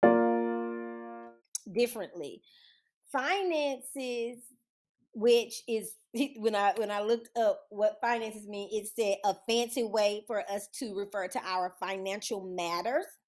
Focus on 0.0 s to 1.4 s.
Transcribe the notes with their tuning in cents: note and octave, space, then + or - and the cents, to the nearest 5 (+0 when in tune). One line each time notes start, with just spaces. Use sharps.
A#3 +0 F4 +10 D5 -10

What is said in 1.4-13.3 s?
differently. Finances which is when i when i looked up what finances mean it said a fancy way for us to refer to our financial matters.